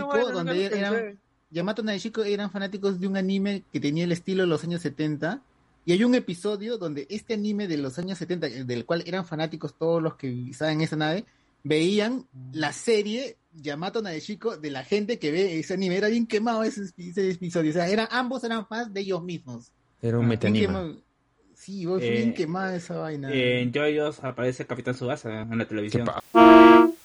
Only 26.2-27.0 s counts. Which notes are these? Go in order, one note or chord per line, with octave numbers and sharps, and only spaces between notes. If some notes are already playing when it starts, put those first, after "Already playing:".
A#3 E4 F4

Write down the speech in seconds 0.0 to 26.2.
donde eran. Yamato Nadeshiko eran fanáticos de un anime que tenía el estilo de los años 70 y hay un episodio donde este anime de los años 70 eh, del cual eran fanáticos todos los que estaban en esa nave veían la serie Yamato Nadeshiko de la gente que ve ese anime era bien quemado ese, ese episodio o sea eran ambos eran fans de ellos mismos Era un Bien metanima. sí vos, fue Eh, bien quemada esa vaina En Joyos aparece Capitán Subasa en la televisión.